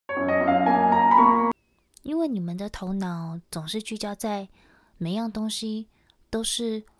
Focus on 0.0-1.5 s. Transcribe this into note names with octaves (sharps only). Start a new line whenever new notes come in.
C#5
F#2
D#5
F#2
F5
A#3 G#5
A#3 A#5
B5
A#3 C#6